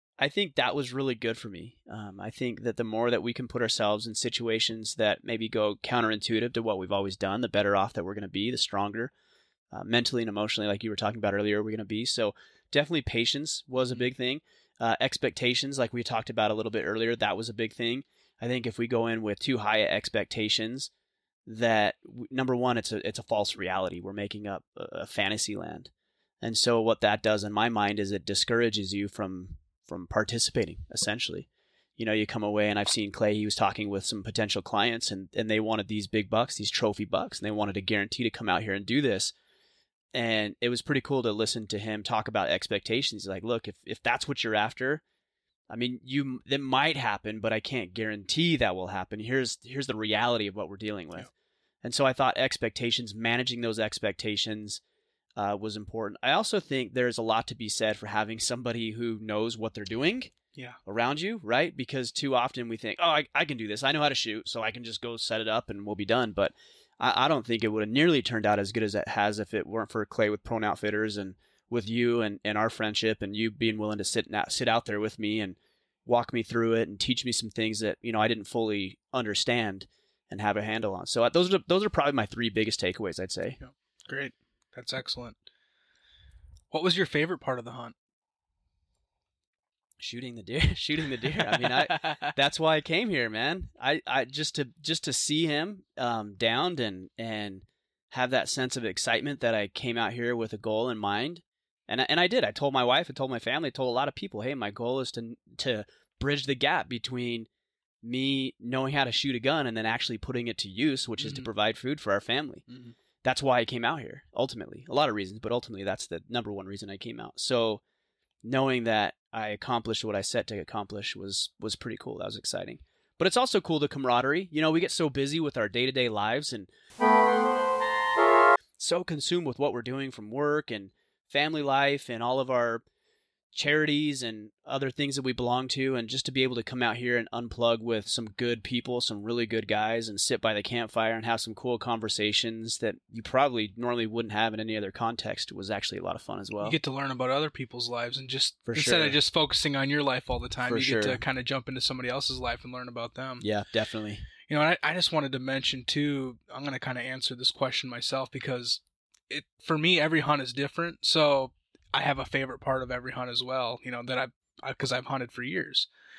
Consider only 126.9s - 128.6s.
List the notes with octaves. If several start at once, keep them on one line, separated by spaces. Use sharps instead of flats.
A3 B3 G5 B5
F#5 C6
C5
A5 A#5 C6
F4 G#4 A#4 C#5 E5 F5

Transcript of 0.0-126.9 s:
I think that was really good for me. Um, I think that the more that we can put ourselves in situations that maybe go counterintuitive to what we've always done, the better off that we're going to be, the stronger uh, mentally and emotionally, like you were talking about earlier, we're going to be. So definitely patience was a big thing. Uh, expectations, like we talked about a little bit earlier, that was a big thing. I think if we go in with too high expectations, that number one, it's a it's a false reality. We're making up a, a fantasy land, and so what that does in my mind is it discourages you from from participating. Essentially, you know, you come away, and I've seen Clay. He was talking with some potential clients, and and they wanted these big bucks, these trophy bucks, and they wanted a guarantee to come out here and do this. And it was pretty cool to listen to him talk about expectations. He's like, look, if if that's what you're after, I mean, you that might happen, but I can't guarantee that will happen. Here's here's the reality of what we're dealing with. Yeah. And so I thought expectations, managing those expectations, uh, was important. I also think there's a lot to be said for having somebody who knows what they're doing Yeah. around you, right? Because too often we think, oh, I, I can do this. I know how to shoot, so I can just go set it up and we'll be done. But I, I don't think it would have nearly turned out as good as it has if it weren't for Clay with Prone Outfitters and with you and, and our friendship and you being willing to sit na- sit out there with me and walk me through it and teach me some things that you know I didn't fully understand and have a handle on. So uh, those are those are probably my three biggest takeaways. I'd say. Great. That's excellent. What was your favorite part of the hunt? Shooting the deer, shooting the deer. I mean, I that's why I came here, man. I, I just to just to see him um, downed and and have that sense of excitement that I came out here with a goal in mind, and I, and I did. I told my wife, I told my family, I told a lot of people, hey, my goal is to to bridge the gap between me knowing how to shoot a gun and then actually putting it to use, which is to Mhm. provide food for our family. Mhm. That's why I came out here. Ultimately, a lot of reasons, but ultimately that's the number one reason I came out. So knowing that I accomplished what I set to accomplish was was pretty cool. That was exciting. But it's also cool the camaraderie. You know, we get so busy with our day to day lives and